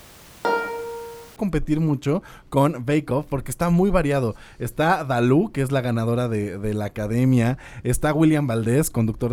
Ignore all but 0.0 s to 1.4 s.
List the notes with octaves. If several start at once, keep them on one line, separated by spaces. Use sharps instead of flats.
A#4